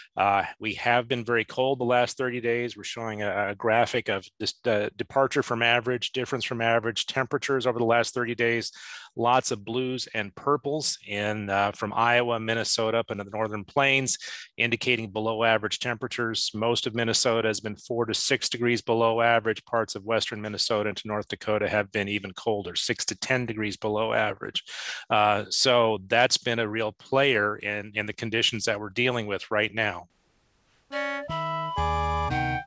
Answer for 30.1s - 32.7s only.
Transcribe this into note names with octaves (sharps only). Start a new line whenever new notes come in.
C#4 D5
D#3 E5 B5
D#2 G#4 D5
D2 C3 D#3 B3 F#5 G5